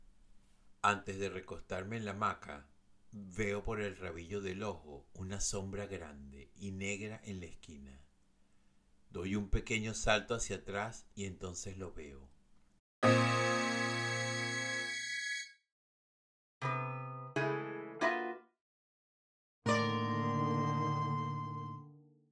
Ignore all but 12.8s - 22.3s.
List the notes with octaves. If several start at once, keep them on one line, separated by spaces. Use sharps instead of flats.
A#2 C4 D#5 G#6 B6 C#7
C3 B3 B4
C#3 E3 G#3 A3 E4 G#4
A#3 F4 F#4 B4 D#5 E5
A2 D3 D#3 A#3 A#4 D5 C6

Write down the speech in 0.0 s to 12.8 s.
Antes de recostarme en la hamaca, veo por el rabillo del ojo una sombra grande y negra en la esquina. Doy un pequeño salto hacia atrás y entonces lo veo.